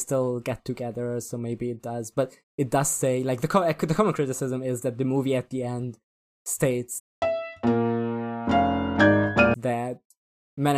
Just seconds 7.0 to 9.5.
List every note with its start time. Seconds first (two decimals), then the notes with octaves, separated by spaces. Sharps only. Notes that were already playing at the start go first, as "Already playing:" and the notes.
7.22 E5
7.63 A#2 A#3
8.47 F1 C#4 F5
8.98 G#1 G#2 D#4 D5 G6 G#6
9.36 E1 A#2 D5 F6 D#7